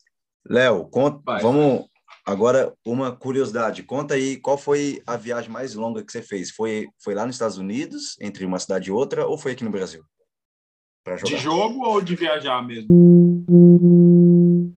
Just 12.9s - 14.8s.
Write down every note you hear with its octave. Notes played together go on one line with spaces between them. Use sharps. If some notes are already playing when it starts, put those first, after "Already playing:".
Already playing: F3
F3
F3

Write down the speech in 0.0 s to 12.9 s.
Léo, conta, vamos agora uma curiosidade. Conta aí qual foi a viagem mais longa que você fez? Foi foi lá nos Estados Unidos, entre uma cidade e outra, ou foi aqui no Brasil? De jogo ou de viajar mesmo?